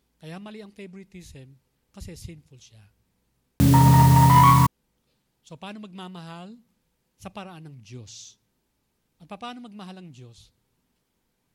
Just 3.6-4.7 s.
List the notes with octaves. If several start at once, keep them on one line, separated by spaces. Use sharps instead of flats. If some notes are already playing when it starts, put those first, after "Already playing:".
Already playing: E2 C3 E3 G#3 C#4
A#5
A#5
A#5
B5
C#6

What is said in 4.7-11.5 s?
So, paano magmamahal? Sa paraan ng Diyos. At paano magmahal ang Diyos?